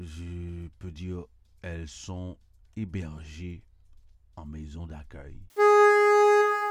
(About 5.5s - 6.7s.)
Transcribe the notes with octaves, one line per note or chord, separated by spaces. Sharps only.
G#4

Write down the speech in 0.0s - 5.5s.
je peux dire elles sont hébergées en maison d'accueil